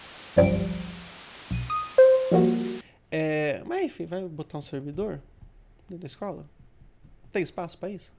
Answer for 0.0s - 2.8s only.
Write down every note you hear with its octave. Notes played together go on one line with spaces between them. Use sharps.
G1 C2 F#2 F3 G3 D7
B1 D#7
D#6
C5
F3 G3 A#3 F#4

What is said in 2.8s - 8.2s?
É, mas enfim, vai botar um servidor dentro da escola? Tem espaço para isso?